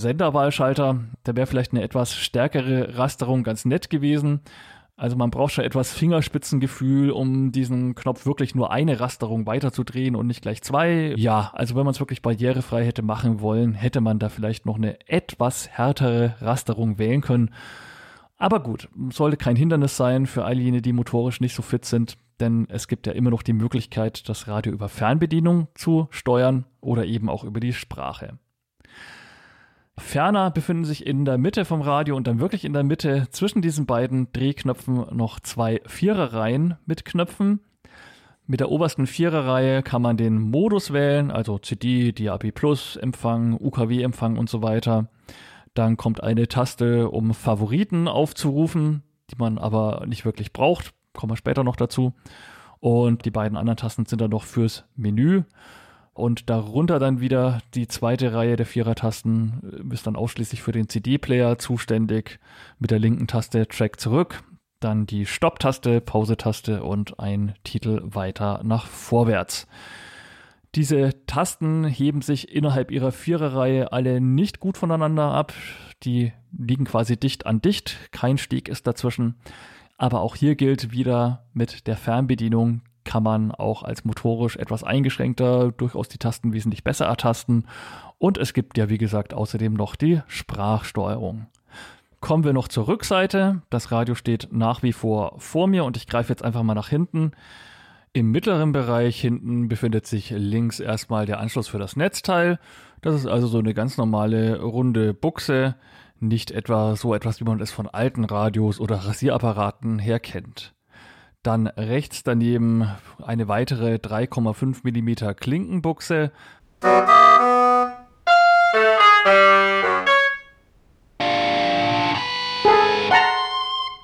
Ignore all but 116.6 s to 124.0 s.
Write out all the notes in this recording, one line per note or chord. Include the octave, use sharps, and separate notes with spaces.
F#3 G3 B3 F#4
A#3 G4 E5 D#6
B3
F5
A3
G#4
G3
F#2
C#5
D4 F4
G#2 B4
G#4 A4
F#5 A5 A#5 C6